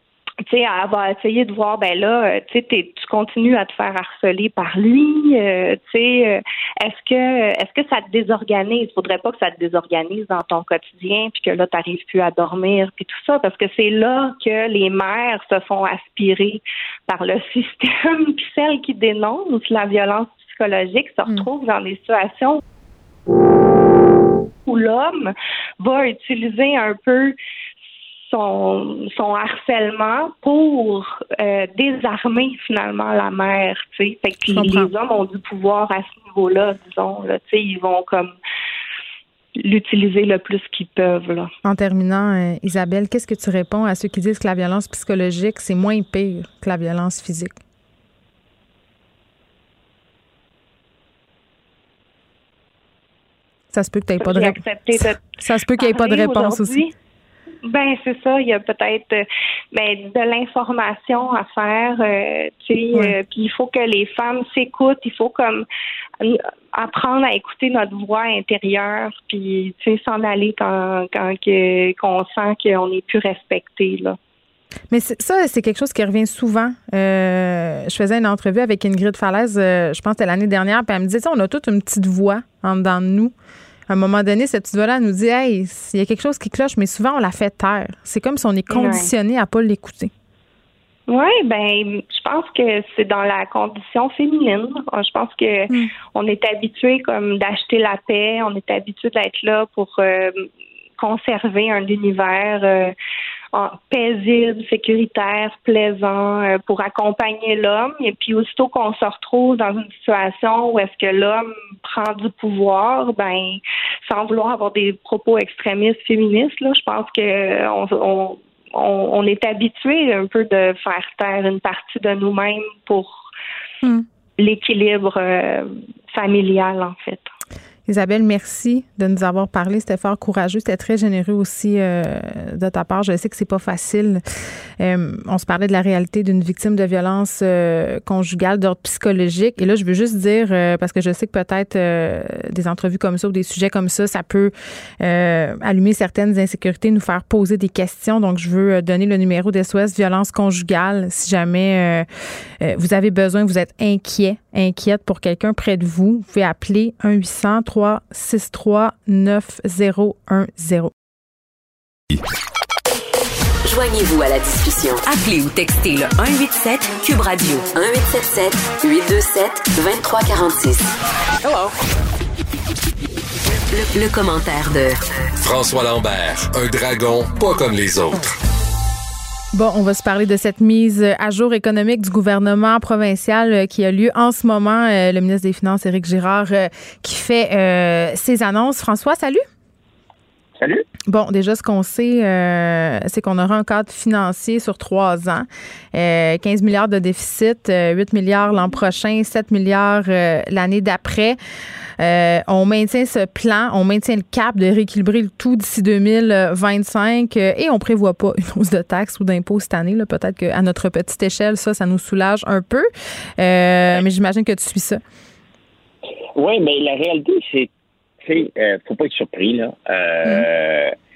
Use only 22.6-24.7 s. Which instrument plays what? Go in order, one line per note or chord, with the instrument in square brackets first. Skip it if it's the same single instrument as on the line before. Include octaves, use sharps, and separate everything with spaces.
[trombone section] C#2 A#2 F3 A3 G4